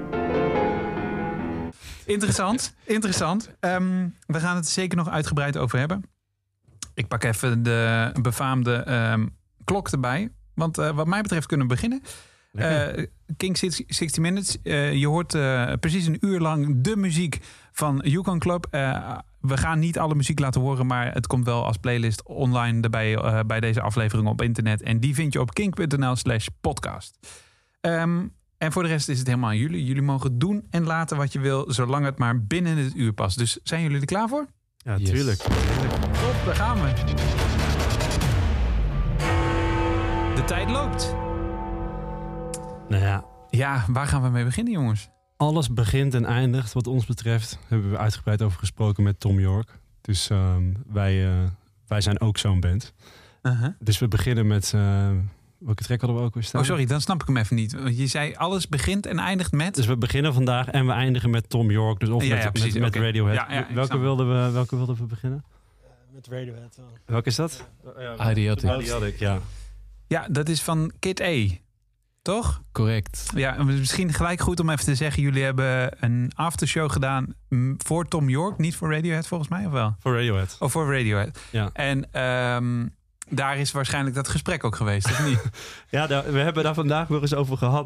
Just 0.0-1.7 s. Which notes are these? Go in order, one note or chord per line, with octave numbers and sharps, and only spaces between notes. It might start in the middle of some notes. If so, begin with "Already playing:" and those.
Already playing: D3 F3
E2 F4 A4
B4
D3 F3 A4 C5
G#2 G#4 B4
E3
G#2
E3
E2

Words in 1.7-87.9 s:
Interessant, interessant. Ehm, we gaan het er zeker nog uitgebreid over hebben. Ik pak even de befaamde ehm, klok erbij. Want eh, wat mij betreft kunnen we beginnen. Eh, King 60 Minutes. Eh, je hoort eh, precies een uur lang de muziek van Yukon Club. Eh, we gaan niet alle muziek laten horen, maar het komt wel als playlist online erbij eh, bij deze aflevering op internet. En die vind je op kink.nl slash podcast. Ehm, en voor de rest is het helemaal aan jullie. Jullie mogen doen en laten wat je wil, zolang het maar binnen het uur past. Dus zijn jullie er klaar voor? Ja, Yes. tuurlijk. Top, daar gaan we. De tijd loopt. Nou ja, Ja, waar gaan we mee beginnen, jongens? alles begint en eindigt wat ons betreft. Daar hebben we uitgebreid over gesproken met Tom York. Dus ehm, wij, eh, wij zijn ook zo'n band. Uh-huh. Dus we beginnen met... eh, welke track hadden we ook weer staan? Oh, sorry, dan snap ik hem even niet. Want Je zei alles begint en eindigt met. Dus we beginnen vandaag en we eindigen met Tom York. Dus of Ja, met, ja, precies, met. Radiohead. Ja, welke, wilden we, welke wilden we beginnen? met Radiohead wel. Welke is dat? Idiotic. Idiotic, ja. Ja, dat is van Kid A. Toch? Correct. Ja, en misschien gelijk goed om even te zeggen. Jullie hebben een aftershow gedaan voor Tom York. Niet voor Radiohead volgens mij, of wel? Voor Radiohead. Of voor Radiohead. Ja. En ehm, daar is waarschijnlijk dat gesprek ook geweest, of niet? Ja, daar- we hebben daar vandaag nog eens over gehad.